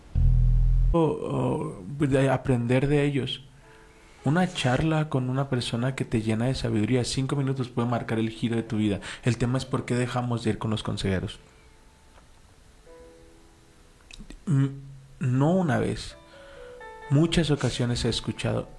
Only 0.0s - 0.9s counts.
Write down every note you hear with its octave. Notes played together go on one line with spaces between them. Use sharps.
E1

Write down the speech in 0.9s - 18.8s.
oh, de- aprender de ellos? Una charla con una persona que te llena de sabiduría, cinco minutos puede marcar el giro de tu vida. El tema es por qué dejamos de ir con los consejeros. Mm, No una vez, muchas ocasiones he escuchado,